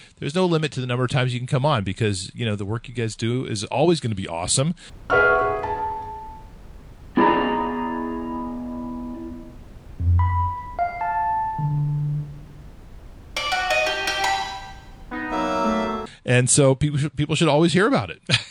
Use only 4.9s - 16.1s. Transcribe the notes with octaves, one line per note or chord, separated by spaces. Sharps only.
G#4 B4 E5 F#5 C#6 F6
G#4
A5
B3 E4 G#4 D5 D#5 A#5
F2
B5
F5
A5
D3
D5
F#4
D#5
G4
G4
B5
B3 D#4
F#3 A#3 E5
A3